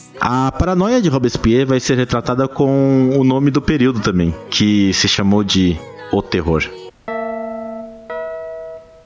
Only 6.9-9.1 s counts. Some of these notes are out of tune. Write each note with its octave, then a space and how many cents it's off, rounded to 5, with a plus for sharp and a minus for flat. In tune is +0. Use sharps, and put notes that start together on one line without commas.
A#3 -30 E5 +0 A5 +10
B4 -35 E5 -30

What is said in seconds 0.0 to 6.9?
A paranoia de Robespierre vai ser retratada com o nome do período também, que se chamou de O Terror.